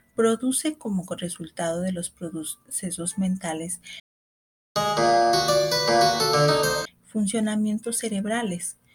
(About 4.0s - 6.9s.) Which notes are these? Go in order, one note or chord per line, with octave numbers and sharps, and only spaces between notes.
G#3
A#2
F#4
D5
B4
A#2
F#4
A4
D3
D#4
C5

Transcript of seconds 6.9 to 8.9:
funcionamientos cerebrales.